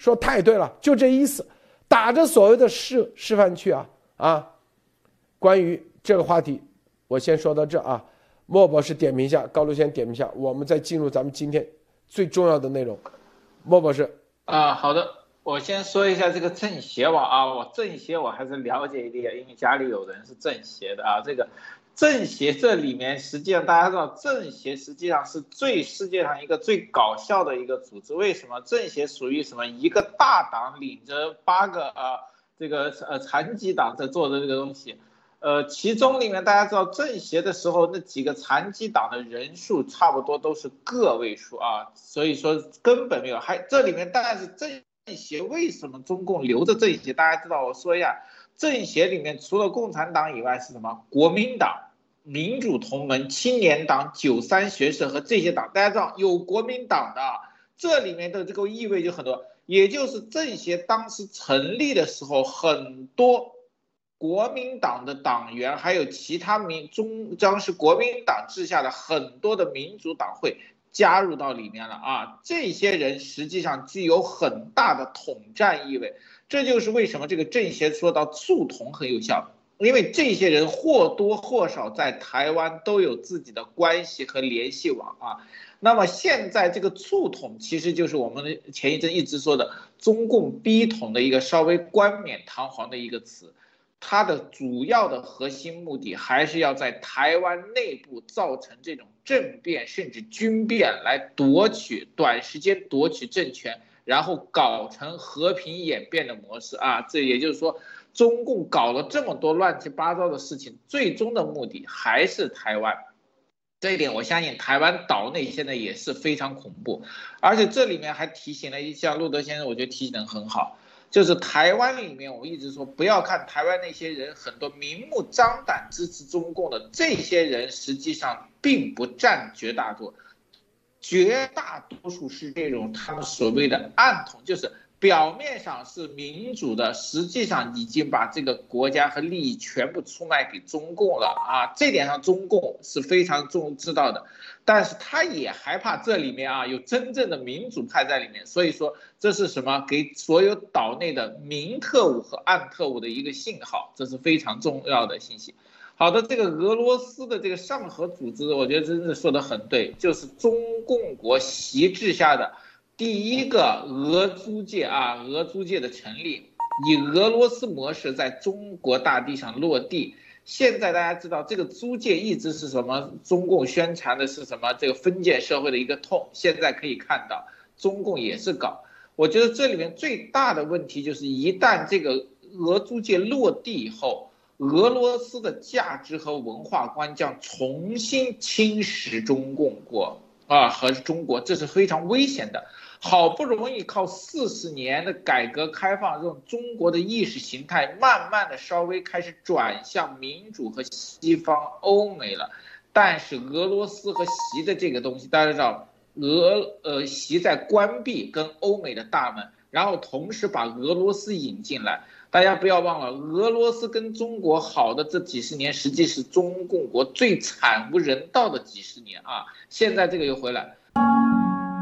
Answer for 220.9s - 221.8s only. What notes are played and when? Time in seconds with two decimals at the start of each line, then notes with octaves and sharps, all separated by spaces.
220.96 A#3 C#4
221.32 F#3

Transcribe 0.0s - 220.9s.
说太对了，就这意思，打着所谓的示示范区啊啊。关于这个话题，我先说到这啊。莫博士点评一下，高露先点评一下，我们再进入咱们今天最重要的内容。莫博士，啊，好的，我先说一下这个政协网啊，我政协我还是了解一点，因为家里有人是政协的啊。这个政协这里面，实际上大家知道，政协实际上是最世界上一个最搞笑的一个组织。为什么？政协属于什么？一个大党领着八个啊，这个呃残疾党在做的这个东西。呃，其中里面大家知道政协的时候，那几个残疾党的人数差不多都是个位数啊，所以说根本没有。还这里面，但是政协为什么中共留着政协？大家知道，我说一下，政协里面除了共产党以外是什么？国民党、民主同盟、青年党、九三学社和这些党。大家知道有国民党的，这里面的这个意味就很多，也就是政协当时成立的时候很多。国民党的党员，还有其他民中将是国民党治下的很多的民主党会加入到里面了啊！这些人实际上具有很大的统战意味，这就是为什么这个政协说到促统很有效，因为这些人或多或少在台湾都有自己的关系和联系网啊。那么现在这个促统其实就是我们前一阵一直说的中共逼统的一个稍微冠冕堂皇的一个词。它的主要的核心目的还是要在台湾内部造成这种政变甚至军变，来夺取短时间夺取政权，然后搞成和平演变的模式啊！这也就是说，中共搞了这么多乱七八糟的事情，最终的目的还是台湾。这一点我相信台湾岛内现在也是非常恐怖，而且这里面还提醒了一下路德先生，我觉得提醒的很好，就是台湾里面我一直说不要看台湾那些人很多明目张胆支持中共的这些人，实际上并不占绝大多数。绝大多数是这种他们所谓的暗统，就是表面上是民主的，实际上已经把这个国家和利益全部出卖给中共了啊！这点上中共是非常重知道的，但是他也害怕这里面啊有真正的民主派在里面，所以说这是什么？给所有岛内的明特务和暗特务的一个信号，这是非常重要的信息。好的，这个俄罗斯的这个上合组织，我觉得真的说的很对，就是中共国旗帜下的第一个俄租界啊，俄租界的成立，以俄罗斯模式在中国大地上落地。现在大家知道，这个租界一直是什么？中共宣传的是什么？这个封建社会的一个痛。现在可以看到，中共也是搞。我觉得这里面最大的问题就是，一旦这个俄租界落地以后。俄罗斯的价值和文化观将重新侵蚀中共国啊和中国，这是非常危险的。好不容易靠四十年的改革开放，让中国的意识形态慢慢的稍微开始转向民主和西方欧美了，但是俄罗斯和习的这个东西，大家知道，俄呃习在关闭跟欧美的大门，然后同时把俄罗斯引进来。大家不要忘了，俄罗斯跟中国好的这几十年，实际是中共国最惨无人道的几十年啊！现在这个又回来。